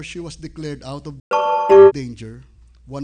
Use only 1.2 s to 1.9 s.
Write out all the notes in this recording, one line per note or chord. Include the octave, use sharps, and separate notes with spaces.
B4 D5 A5 C#6
E4 G4 D5 A5 C#6